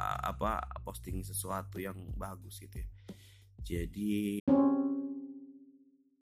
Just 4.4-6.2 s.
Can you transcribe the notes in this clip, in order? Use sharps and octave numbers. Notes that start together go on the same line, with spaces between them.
C4 C#4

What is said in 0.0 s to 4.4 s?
apa posting sesuatu yang bagus gitu ya. Jadi